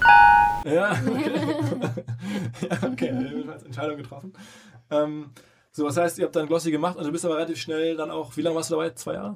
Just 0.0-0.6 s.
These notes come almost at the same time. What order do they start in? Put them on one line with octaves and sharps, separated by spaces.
F#6 A#5 G#5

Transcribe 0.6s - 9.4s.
Ja, okay. ja, okay, jedenfalls Entscheidung getroffen. Ähm, so, was heißt, ihr habt dann Glossy gemacht und du bist aber relativ schnell dann auch, wie lange warst du dabei? Zwei Jahre?